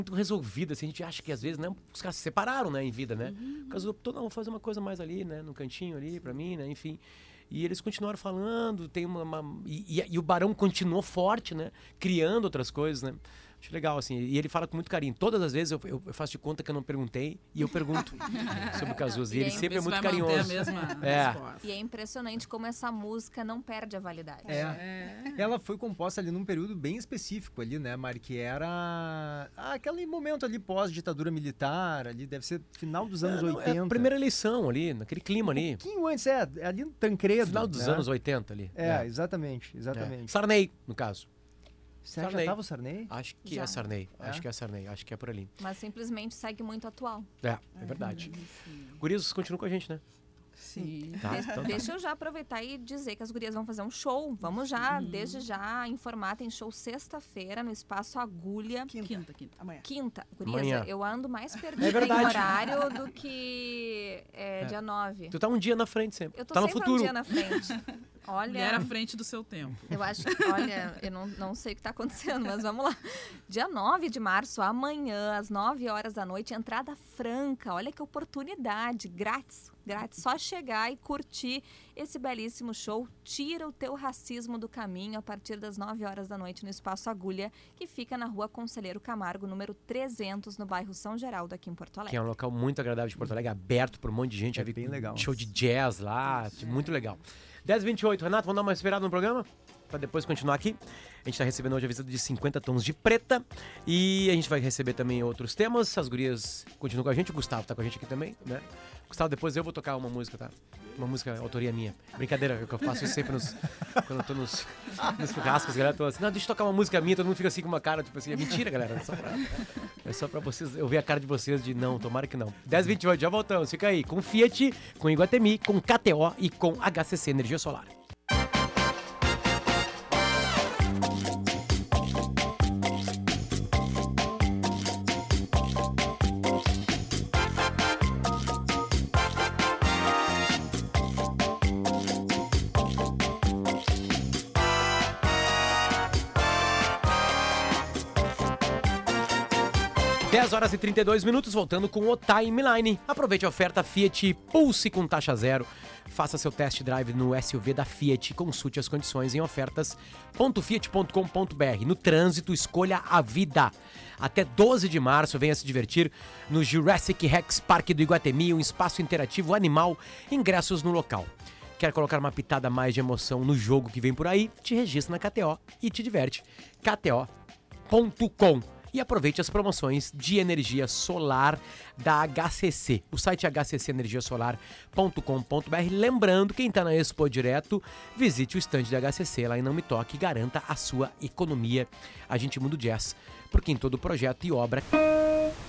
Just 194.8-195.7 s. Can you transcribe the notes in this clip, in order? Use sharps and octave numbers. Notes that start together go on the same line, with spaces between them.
D#4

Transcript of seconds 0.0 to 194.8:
muito resolvida, assim, a gente acha que às vezes, né, os caras se separaram, né, em vida, né? Uhum. O Cazuza optou, não, vou fazer uma coisa mais ali, né, no cantinho ali, pra mim, né, enfim. E eles continuaram falando, tem uma... uma e, e, e, o Barão continuou forte, né, criando outras coisas, né? Acho legal, assim. E ele fala com muito carinho. Todas as vezes eu, eu, eu faço de conta que eu não perguntei e eu pergunto sobre o Cazuza. E, e ele é sempre é muito carinhoso. é. E é impressionante como essa música não perde a validade. É. é. Ela foi composta ali num período bem específico ali, né, Mari? Que era aquele momento ali pós-ditadura militar, ali deve ser final dos anos não, 80. É a primeira eleição ali, naquele clima ali. Um pouquinho antes, é, ali no Tancredo. Final dos né? anos 80 ali. É, é. exatamente, exatamente. Sarney, no caso. Será Sarney. já estava o Sarney? Acho que é já. é Sarney. É? Acho que é Sarney. Acho que é por ali. Mas simplesmente segue muito atual. É, é verdade. Gurias, continuam com a gente, né? Sim. Tá, então tá. Deixa eu já aproveitar e dizer que as gurias vão fazer um show. Vamos já, Sim. desde já, informar. Tem show sexta-feira no Espaço Agulha. Quinta, quinta. quinta. Amanhã. Quinta. Gurias, Amanhã. eu ando mais perdida é em horário do que é, é. dia 9. Tu tá um dia na frente sempre. Eu tô tá sempre no futuro. um dia na frente. Olha, Era à frente do seu tempo. Eu acho que, olha, eu não, não sei o que está acontecendo, mas vamos lá. Dia 9 de março, amanhã, às 9 horas da noite, entrada franca. Olha que oportunidade, grátis, grátis. Só chegar e curtir esse belíssimo show. Tira o teu racismo do caminho a partir das 9 horas da noite no Espaço Agulha, que fica na rua Conselheiro Camargo, número 300, no bairro São Geraldo, aqui em Porto Alegre. Que é um local muito agradável de Porto Alegre, aberto por um monte de gente. É bem legal. Show de jazz lá, muito legal. 10h28, Renato, vamos dar uma respirada no programa? Pra depois continuar aqui. A gente tá recebendo hoje a visita de 50 tons de preta. E a gente vai receber também outros temas. As gurias continuam com a gente. O Gustavo tá com a gente aqui também, né? Gustavo, depois eu vou tocar uma música, tá? Uma música autoria minha. Brincadeira, que eu faço sempre nos, quando eu tô nos, nos churrascos. Galera tô assim, não, deixa eu tocar uma música minha. Todo mundo fica assim com uma cara, tipo assim, é mentira, galera. É só pra, é só pra vocês, eu ver a cara de vocês de não, tomara que não. 10h28, já voltamos. Fica aí com Fiat, com Iguatemi, com KTO e com HCC Energia Solar. Horas e 32 minutos, voltando com o Timeline. Aproveite a oferta Fiat Pulse com taxa zero. Faça seu test drive no SUV da Fiat. Consulte as condições em ofertas.fiat.com.br. No trânsito, escolha a vida. Até 12 de março, venha se divertir no Jurassic Rex Park do Iguatemi, um espaço interativo animal. Ingressos no local. Quer colocar uma pitada mais de emoção no jogo que vem por aí? Te registra na KTO e te diverte. KTO.com e aproveite as promoções de energia solar da HCC. O site hccenergiasolar.com.br. Lembrando, quem está na Expo Direto, visite o estande da HCC lá em Não Me Toque e garanta a sua economia. A gente muda o jazz, porque em todo projeto e obra